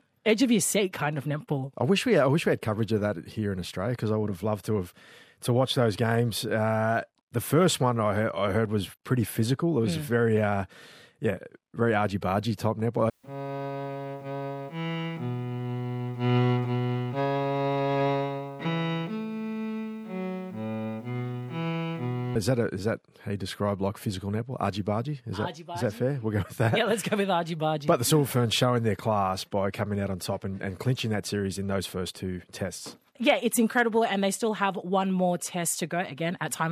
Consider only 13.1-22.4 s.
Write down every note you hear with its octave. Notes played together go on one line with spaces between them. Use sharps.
C#3
C#3
E3
B2
B2
B2
C#3
E3
A3
F#3
A2
B2
E3
B2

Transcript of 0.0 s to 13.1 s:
edge of your seat kind of netball. I wish we I wish we had coverage of that here in Australia because I would have loved to have to watch those games. Uh, the first one I heard, I heard was pretty physical. It was very uh, yeah very argy bargy type netball.